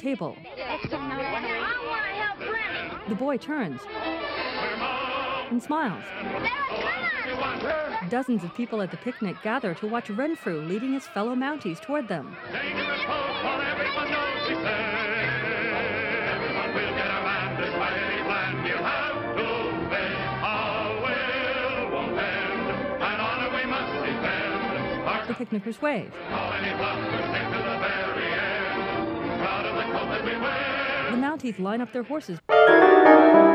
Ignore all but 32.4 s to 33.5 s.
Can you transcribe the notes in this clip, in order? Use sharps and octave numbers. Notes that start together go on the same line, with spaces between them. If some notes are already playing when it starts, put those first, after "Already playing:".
A4 D5 D#5 F5
E4 F#4 A#4 G#6
D#4 F#4 G4 A6
D4 D#4 A#4 G#5
E5
G3 E4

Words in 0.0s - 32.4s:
table. I want to help Rennie. The boy turns and smiles. Dozens of people at the picnic gather to watch Renfrew leading his fellow Mounties toward them. The picnickers wave. The Mounties line up their horses